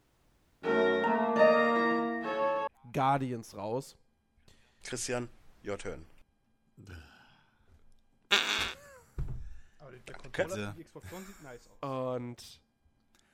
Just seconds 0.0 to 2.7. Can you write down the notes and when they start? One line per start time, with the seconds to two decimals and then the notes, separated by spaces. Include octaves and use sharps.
0.63 F#2 A3 A#4
1.04 A3 A#3 A#5
1.36 D5 D#5 A#5
1.76 E4
2.22 A4 C#5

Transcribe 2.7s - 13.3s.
Guardians raus. Christian, your turn. Aber der Controller die Xbox One sieht nice aus. Und